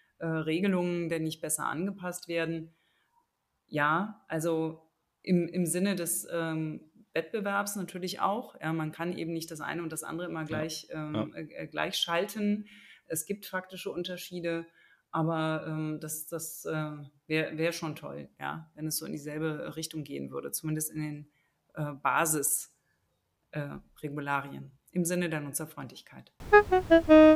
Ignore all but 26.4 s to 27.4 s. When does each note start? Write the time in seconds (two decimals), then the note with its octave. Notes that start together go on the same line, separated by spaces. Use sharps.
26.53 G#4
26.72 F#4
26.91 E4
27.09 D#4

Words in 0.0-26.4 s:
äh, Regelungen denn nicht besser angepasst werden? Ja, also im, im Sinne des ähm, Wettbewerbs natürlich auch. Ja, man kann eben nicht das eine und das andere immer gleich, ja. Ähm, ja. Äh, gleich schalten. Es gibt faktische Unterschiede. Aber ähm, das, das äh, wäre wär schon toll, ja, wenn es so in dieselbe Richtung gehen würde, zumindest in den äh, Basisregularien äh, im Sinne der Nutzerfreundlichkeit.